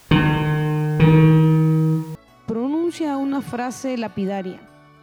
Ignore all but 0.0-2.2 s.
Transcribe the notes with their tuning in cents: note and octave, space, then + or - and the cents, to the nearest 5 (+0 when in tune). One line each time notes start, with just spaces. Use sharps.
D#3 -40
D#3 +30